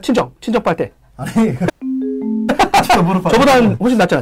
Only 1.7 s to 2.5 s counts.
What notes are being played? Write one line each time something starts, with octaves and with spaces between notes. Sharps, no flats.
C4
G#4
A3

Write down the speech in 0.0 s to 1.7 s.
친정, 친정 빨대. 아니,